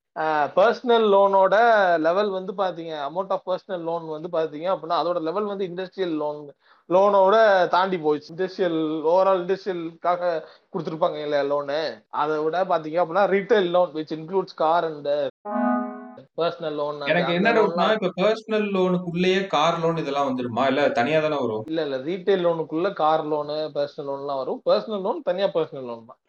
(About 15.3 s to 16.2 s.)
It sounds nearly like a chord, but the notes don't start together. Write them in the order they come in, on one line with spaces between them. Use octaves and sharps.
G#3 A3 B3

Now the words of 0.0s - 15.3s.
பர்சனல் லோனோட லெவல் வந்து பார்த்தீங்க. அமௌண்ட் ஆஃப் பர்சனல் லோன் வந்து பார்த்தீங்க அப்படின்னா அதோட லெவல் வந்து இண்டஸ்ட்ரியல் லோன் லோனோட தாண்டி போயிடுச்சு. இண்டஸ்ட்ரியல் ஓவரால் இண்டஸ்ட்ரியலுக்காக கொடுத்துருப்பாங்க இல்லையா லோனு அதை விட பாத்தீங்க அப்படின்னா retail loan which includes car and